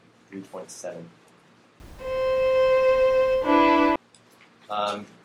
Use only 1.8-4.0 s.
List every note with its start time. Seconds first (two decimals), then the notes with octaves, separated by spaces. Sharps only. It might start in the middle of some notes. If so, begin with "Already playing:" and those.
2.04 C5
3.43 D4 E4 B4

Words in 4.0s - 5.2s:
Um,